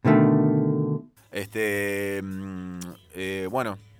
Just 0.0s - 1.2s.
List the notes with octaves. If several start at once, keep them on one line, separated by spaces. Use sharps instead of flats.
B2 D3 D#3 A3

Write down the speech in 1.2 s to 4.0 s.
Este, mm, eh, bueno,